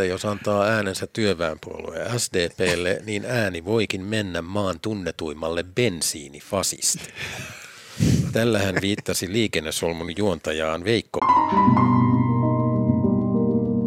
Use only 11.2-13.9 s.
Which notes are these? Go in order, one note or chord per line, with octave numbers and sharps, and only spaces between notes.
C6
B5
D#4 A#5
G3
B5
B2
D#4 C6
B2
B2
A#3
D#4
A#3
G3
B2
G3
D#4
A#3
G3
A#3